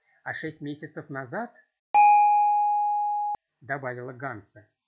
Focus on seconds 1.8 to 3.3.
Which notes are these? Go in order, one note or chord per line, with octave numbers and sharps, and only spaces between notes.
G#5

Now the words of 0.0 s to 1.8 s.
А шесть месяцев назад,